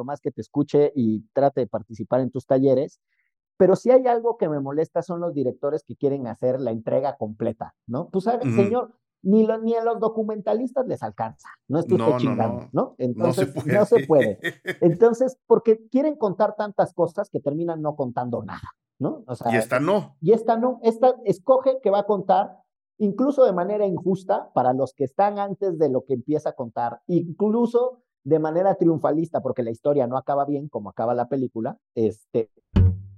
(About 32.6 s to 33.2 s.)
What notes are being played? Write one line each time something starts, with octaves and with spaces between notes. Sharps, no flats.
F#2